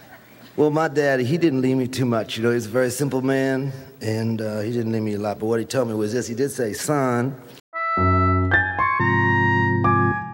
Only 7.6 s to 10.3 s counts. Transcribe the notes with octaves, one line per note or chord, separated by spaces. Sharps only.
E5
F#2
G#5 G6 A6
C6 C#6
G#2 C3 F3 A#5
G#5 D6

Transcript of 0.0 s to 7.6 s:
Well, my dad, he didn't leave me too much. You know, he's a very simple man, and uh, he didn't leave me a lot. But what he told me was this: he did say, "Son,"